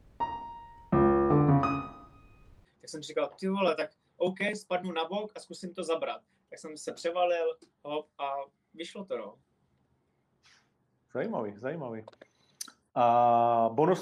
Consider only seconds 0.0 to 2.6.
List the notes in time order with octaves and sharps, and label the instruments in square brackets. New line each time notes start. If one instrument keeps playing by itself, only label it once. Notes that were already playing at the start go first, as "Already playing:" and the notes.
[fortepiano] A#5
C#2
D3
C#3
D#6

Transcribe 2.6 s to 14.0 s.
tak jsem říkal, ty vole, tak OK, spadnu na bok a zkusím to zabrat. Tak jsem se převalil, hop, a vyšlo to, no. Zajímavý, zajímavý. A bonus